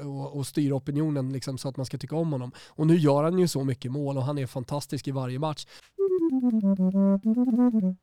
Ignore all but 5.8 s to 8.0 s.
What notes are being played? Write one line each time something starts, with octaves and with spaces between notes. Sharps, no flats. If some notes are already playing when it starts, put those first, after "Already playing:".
G4
F#4
E4
C4
B3
A3
G3
F#3
G3
A3
B3
C4
A3
B3
A3
F#3